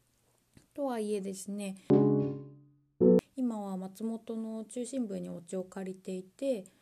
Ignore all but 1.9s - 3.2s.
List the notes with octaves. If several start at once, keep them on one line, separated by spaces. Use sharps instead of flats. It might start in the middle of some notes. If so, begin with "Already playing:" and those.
Already playing: C#3 G#3 D4 F#4
F#3 B3 F#4 A4